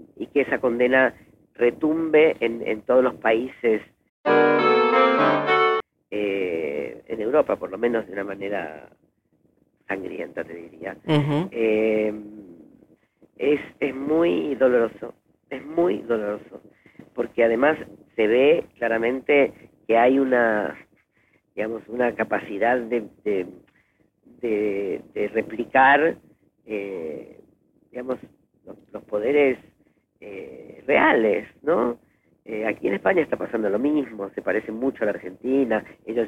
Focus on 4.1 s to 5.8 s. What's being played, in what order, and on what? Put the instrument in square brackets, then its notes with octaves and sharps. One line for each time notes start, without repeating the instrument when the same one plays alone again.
[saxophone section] D3 G#3 B3 D4 F#4 A#4
A#3 B3 F#4 A4
A#3 C4
D3 G3 A3 C#4 D#4
F#4 A4